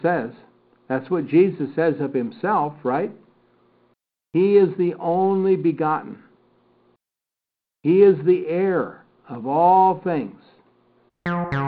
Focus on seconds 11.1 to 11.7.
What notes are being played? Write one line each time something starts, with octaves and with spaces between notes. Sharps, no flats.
F3
C#3